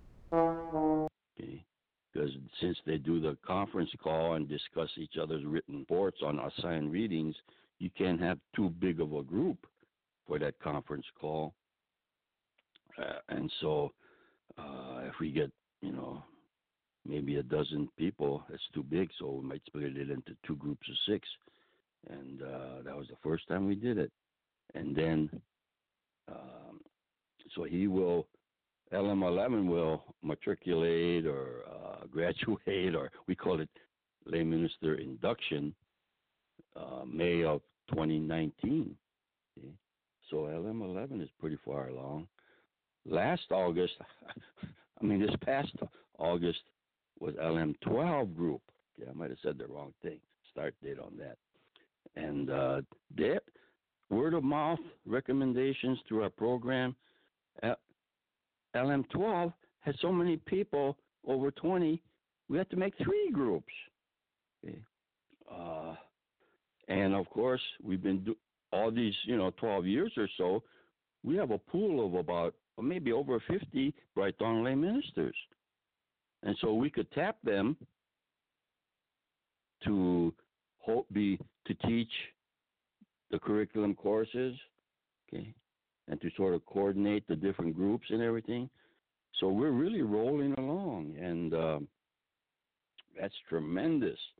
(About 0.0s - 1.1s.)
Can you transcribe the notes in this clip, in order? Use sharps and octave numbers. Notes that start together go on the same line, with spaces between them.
E3
D#3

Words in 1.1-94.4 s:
Okay, because since they do the conference call and discuss each other's written reports on assigned readings, you can't have too big of a group for that conference call. Uh, and so, uh, if we get you know maybe a dozen people. it's too big, so we might split it into two groups of six. And uh, that was the first time we did it. And then, um, so he will, LM11 will matriculate or uh, graduate, or we call it lay minister induction, uh, May of 2019. Okay? So LM11 is pretty far along. Last August, I mean, this past August, was LM12 group. Okay, I might have said the wrong thing. Start date on that. And uh, that word of mouth recommendations through our program. LM12 had so many people, over 20, we had to make three groups. Okay. Uh, and of course, we've been do- all these, you know, 12 years or so. We have a pool of about maybe over 50 Bright Dawn lay ministers. And so we could tap them to hope be to teach the curriculum courses, okay, and to sort of coordinate the different groups and everything. So we're really rolling along, and um, that's tremendous.